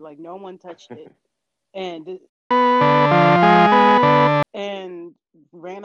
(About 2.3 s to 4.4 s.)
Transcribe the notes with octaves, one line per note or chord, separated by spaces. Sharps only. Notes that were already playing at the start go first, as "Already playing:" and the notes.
B3
D3
F3
G#3
B3
D3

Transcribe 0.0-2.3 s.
Like no one touched it, and